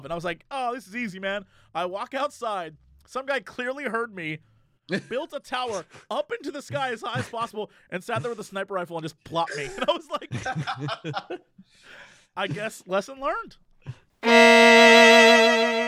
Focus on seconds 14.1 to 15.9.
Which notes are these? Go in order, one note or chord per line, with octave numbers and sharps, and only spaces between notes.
A#3 E5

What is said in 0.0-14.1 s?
And I was like, oh, this is easy, man. I walk outside. Some guy clearly heard me, built a tower up into the sky as high as possible, and sat there with a sniper rifle and just plopped me. And I was like, I guess lesson learned.